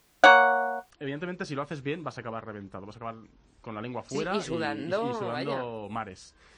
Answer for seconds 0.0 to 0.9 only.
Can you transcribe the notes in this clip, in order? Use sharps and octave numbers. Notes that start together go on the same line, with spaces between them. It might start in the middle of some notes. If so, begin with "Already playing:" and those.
A#3 C#5 F#5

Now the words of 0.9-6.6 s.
Evidentemente, si lo haces bien, vas a acabar reventado, vas a acabar con la lengua Sí, fuera y sudando, y sudando mares.